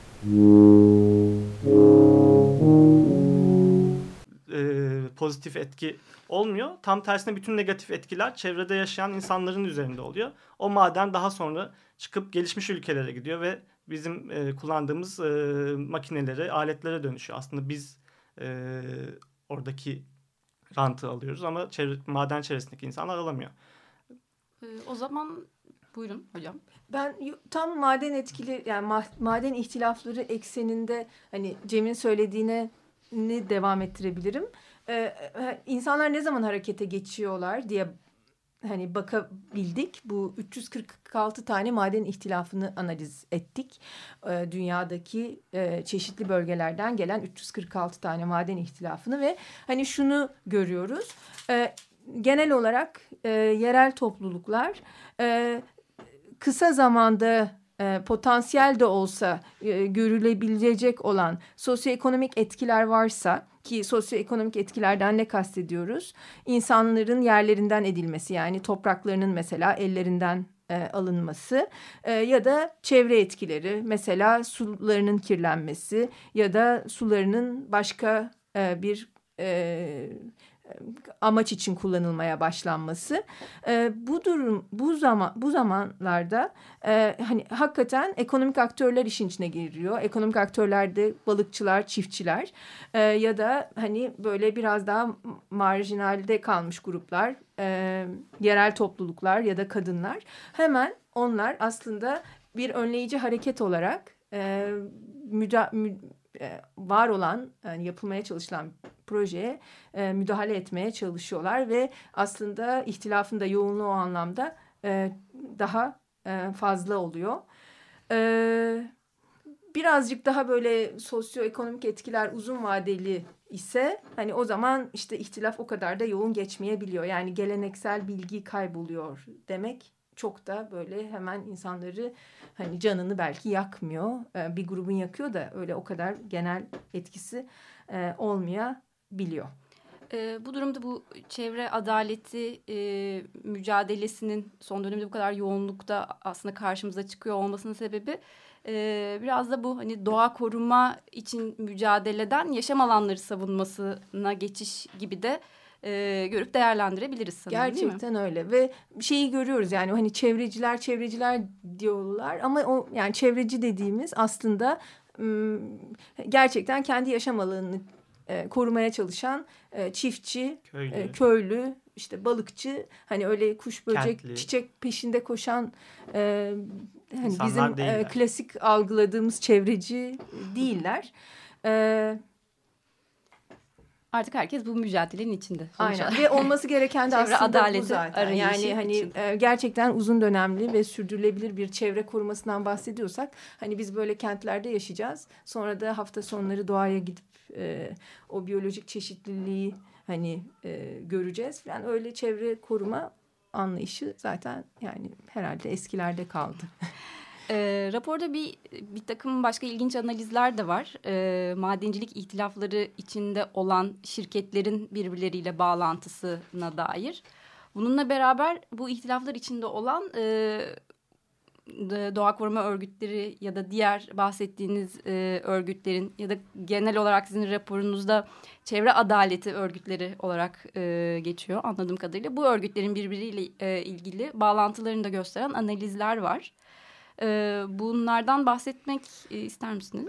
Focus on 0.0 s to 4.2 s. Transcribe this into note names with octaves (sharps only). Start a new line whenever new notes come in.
G#2
G#2 C#3
A#2 D#3
C#3 F#3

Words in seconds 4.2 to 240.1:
e, pozitif etki olmuyor. Tam tersine bütün negatif etkiler çevrede yaşayan insanların üzerinde oluyor. O maden daha sonra çıkıp gelişmiş ülkelere gidiyor ve bizim e, kullandığımız e, makinelere, aletlere dönüşüyor. Aslında biz e, oradaki rantı alıyoruz ama çevre, maden çevresindeki insanlar alamıyor. Ee, o zaman buyurun hocam. Ben tam maden etkili yani maden ihtilafları ekseninde hani Cem'in söylediğine ni devam ettirebilirim. Ee, e, insanlar ne zaman harekete geçiyorlar diye hani bakabildik. Bu 346 tane maden ihtilafını analiz ettik. Ee, dünyadaki e, çeşitli bölgelerden gelen 346 tane maden ihtilafını ve hani şunu görüyoruz. E, genel olarak e, yerel topluluklar e, kısa zamanda e, potansiyel de olsa e, görülebilecek olan sosyoekonomik etkiler varsa ki sosyoekonomik etkilerden ne kastediyoruz? İnsanların yerlerinden edilmesi yani topraklarının mesela ellerinden e, alınması e, ya da çevre etkileri mesela sularının kirlenmesi ya da sularının başka e, bir e, amaç için kullanılmaya başlanması. E, bu durum bu zaman bu zamanlarda e, hani hakikaten ekonomik aktörler işin içine giriyor. Ekonomik aktörlerde balıkçılar çiftçiler e, ya da hani böyle biraz daha marjinalde kalmış gruplar e, yerel topluluklar ya da kadınlar. Hemen onlar aslında bir önleyici hareket olarak e, müda, mü, var olan yapılmaya çalışılan projeye e, müdahale etmeye çalışıyorlar ve aslında ihtilafın da yoğunluğu o anlamda e, daha e, fazla oluyor. E, birazcık daha böyle sosyoekonomik etkiler uzun vadeli ise hani o zaman işte ihtilaf o kadar da yoğun geçmeyebiliyor. Yani geleneksel bilgi kayboluyor demek çok da böyle hemen insanları hani canını belki yakmıyor. E, bir grubun yakıyor da öyle o kadar genel etkisi e, olmayabiliyor. E, bu durumda bu çevre adaleti e, mücadelesinin son dönemde bu kadar yoğunlukta aslında karşımıza çıkıyor olmasının sebebi e, biraz da bu hani doğa koruma için mücadeleden yaşam alanları savunmasına geçiş gibi de e, görüp değerlendirebiliriz sanırım Gerçekten öyle ve şeyi görüyoruz yani hani çevreciler çevreciler diyorlar ama o yani çevreci dediğimiz aslında gerçekten kendi yaşam alanını e, korumaya çalışan e, çiftçi, köylü. E, köylü, işte balıkçı, hani öyle kuş böcek, Kentli. çiçek peşinde koşan e, hani bizim e, klasik algıladığımız çevreci değiller. E, Artık herkes bu mücadelenin içinde. Aynen ve olması gereken de aslında adaleti bu zaten. Yani hani e, gerçekten uzun dönemli ve sürdürülebilir bir çevre korumasından bahsediyorsak hani biz böyle kentlerde yaşayacağız. Sonra da hafta sonları doğaya gidip e, o biyolojik çeşitliliği hani e, göreceğiz falan. Öyle çevre koruma anlayışı zaten yani herhalde eskilerde kaldı. E, raporda bir bir takım başka ilginç analizler de var. E, madencilik ihtilafları içinde olan şirketlerin birbirleriyle bağlantısına dair. Bununla beraber bu ihtilaflar içinde olan e, doğa koruma örgütleri ya da diğer bahsettiğiniz e, örgütlerin ya da genel olarak sizin raporunuzda çevre adaleti örgütleri olarak e, geçiyor anladığım kadarıyla. Bu örgütlerin birbiriyle e, ilgili bağlantılarını da gösteren analizler var. E, bunlardan bahsetmek e, ister misiniz?